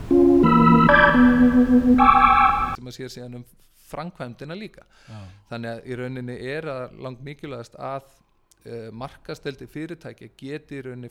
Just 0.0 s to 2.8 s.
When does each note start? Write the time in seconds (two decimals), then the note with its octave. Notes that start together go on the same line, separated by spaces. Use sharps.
0.11 C#4 F4
0.43 E3 A#3 B5 E6
0.89 D5 A5 B5 D6 G6 G#6
1.14 B3
1.98 G5 G#5 C#6 D6 E6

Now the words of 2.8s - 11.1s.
sem að sér síðan um framkvæmdina líka já, þannig að í rauninni er að langt mikilvægast að uh, markasteldi fyrirtæki geti í rauninni